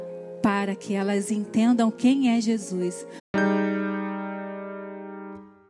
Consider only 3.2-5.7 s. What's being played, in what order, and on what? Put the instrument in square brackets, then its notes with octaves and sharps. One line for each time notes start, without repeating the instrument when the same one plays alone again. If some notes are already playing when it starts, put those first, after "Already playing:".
[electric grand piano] G3 D#4 G#4 G6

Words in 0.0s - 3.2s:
para que elas entendam quem é Jesus.